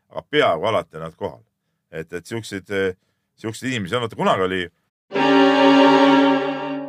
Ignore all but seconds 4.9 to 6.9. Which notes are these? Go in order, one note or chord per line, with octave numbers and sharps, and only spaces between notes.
D3 C#4 G4 D5 A#5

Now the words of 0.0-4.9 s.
aga peaaegu alati on nad kohal. et, et siukseid, siukseid inimesi on, vaata kunagi oli